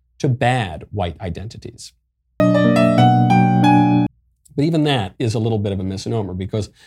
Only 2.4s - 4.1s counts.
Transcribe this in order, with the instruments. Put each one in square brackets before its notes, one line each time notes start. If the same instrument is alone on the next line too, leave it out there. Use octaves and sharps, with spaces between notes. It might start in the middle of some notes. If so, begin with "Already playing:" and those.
Already playing: [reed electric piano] B2 F#3 D4 [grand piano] D5 D#5
[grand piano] D5
[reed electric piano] A#3
[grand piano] E5
[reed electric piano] B2 [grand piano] F#5
[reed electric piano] F#3 [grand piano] G5
[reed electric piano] D4 [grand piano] G#5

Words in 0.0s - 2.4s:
to bad white identities.